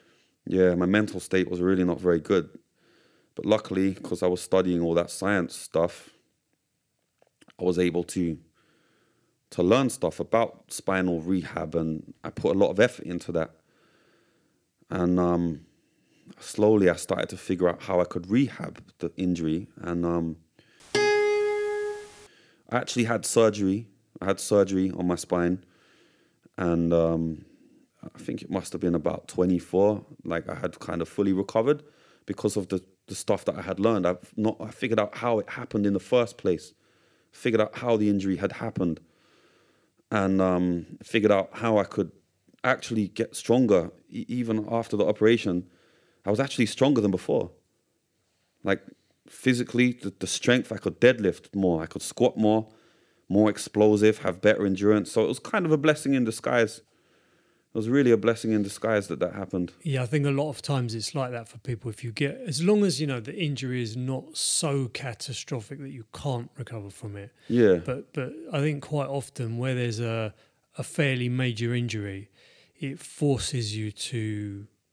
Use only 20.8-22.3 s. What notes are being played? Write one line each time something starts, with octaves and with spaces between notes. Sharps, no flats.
G#4